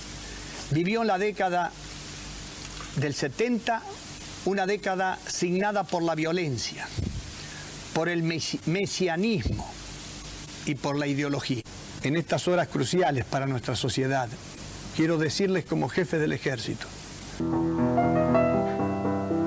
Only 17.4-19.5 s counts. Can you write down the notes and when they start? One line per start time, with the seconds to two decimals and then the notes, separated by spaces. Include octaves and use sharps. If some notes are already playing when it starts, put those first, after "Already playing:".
Already playing: E2 B2
17.53 E2
17.78 B2
17.97 F5
18.03 E2
18.15 D#5
18.28 B2
18.35 E5
18.54 G3
18.79 G2
19.05 G2
19.30 E3